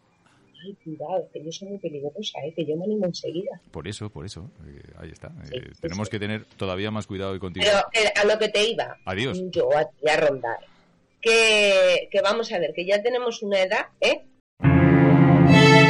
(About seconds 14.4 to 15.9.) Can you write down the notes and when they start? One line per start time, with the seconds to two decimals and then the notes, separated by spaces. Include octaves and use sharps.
14.64 F2 C#3 E3 F3
15.50 A4 E5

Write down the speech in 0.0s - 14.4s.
Ay, cuidado, que yo soy muy peligrosa, ¿eh? que yo me animo enseguida. Por eso, por eso. eh, ahí está. Sí, Eh, sí, tenemos sí. que tener todavía más cuidado y contigo. Pero eh, a lo que te iba. Adiós. Yo a, ti a rondar. Que, que vamos a ver, que ya tenemos una edad, ¿eh?